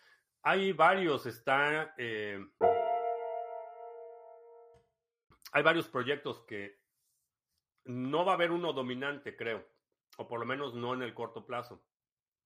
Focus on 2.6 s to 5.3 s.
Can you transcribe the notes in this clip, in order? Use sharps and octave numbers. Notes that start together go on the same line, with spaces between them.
A4 A#4 E5 F5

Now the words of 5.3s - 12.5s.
hay varios proyectos que no va a haber uno dominante, creo, o por lo menos no en el corto plazo.